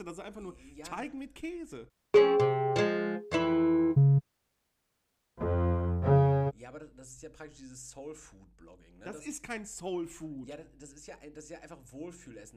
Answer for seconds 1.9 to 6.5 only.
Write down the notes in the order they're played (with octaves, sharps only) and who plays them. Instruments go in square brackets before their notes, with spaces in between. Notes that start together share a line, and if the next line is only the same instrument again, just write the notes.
[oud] F3 C4 C#4 [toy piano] G#4
[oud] C3
F3 G#3
F2 E3 E4
[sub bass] C#3
[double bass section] F2
C#3